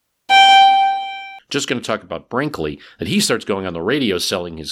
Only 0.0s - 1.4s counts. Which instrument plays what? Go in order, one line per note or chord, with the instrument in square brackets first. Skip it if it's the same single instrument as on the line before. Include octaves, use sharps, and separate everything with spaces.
[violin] G5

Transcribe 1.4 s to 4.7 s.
Just going to talk about Brinkley, that he starts going on the radio selling his